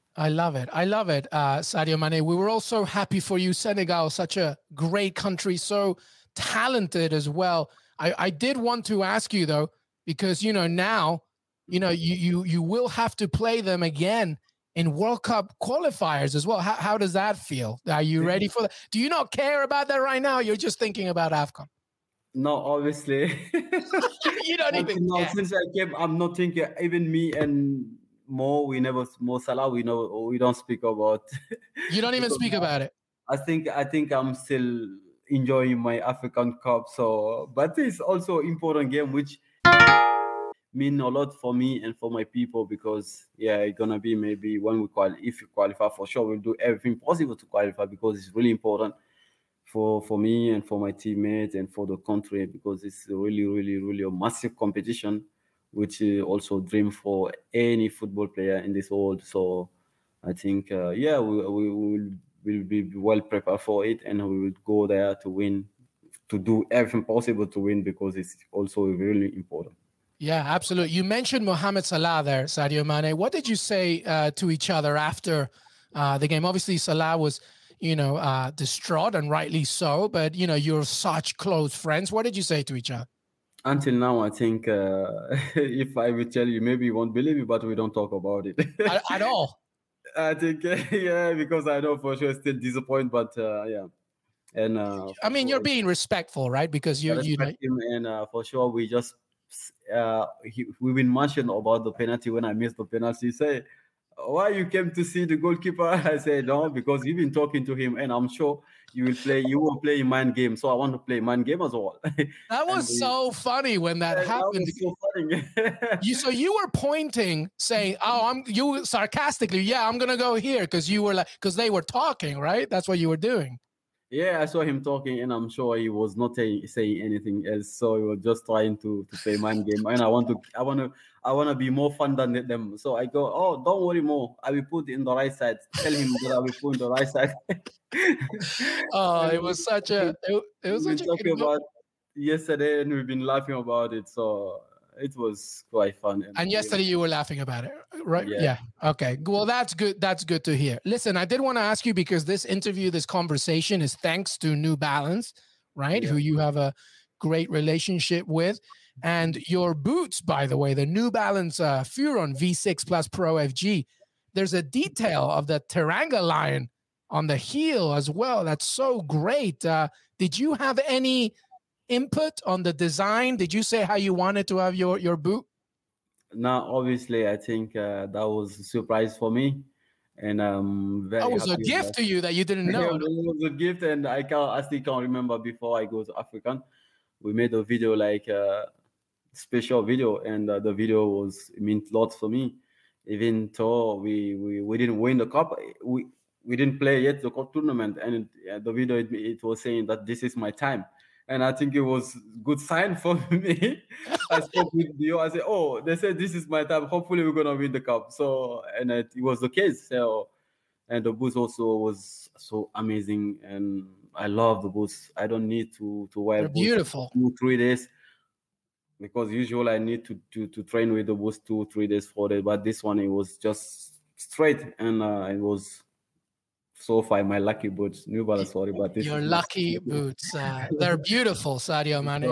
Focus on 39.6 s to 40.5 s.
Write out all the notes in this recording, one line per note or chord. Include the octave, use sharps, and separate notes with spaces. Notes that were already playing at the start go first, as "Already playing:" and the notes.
F4
D5
A#4
G#4